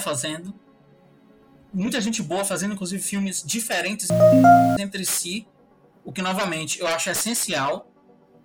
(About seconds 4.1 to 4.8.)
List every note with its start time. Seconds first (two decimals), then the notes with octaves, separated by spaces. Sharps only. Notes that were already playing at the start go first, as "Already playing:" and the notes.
Already playing: A#2 F3 D#5
4.20 D#5
4.32 C4
4.44 F5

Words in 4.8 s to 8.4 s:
entre si, o que, novamente, eu acho essencial,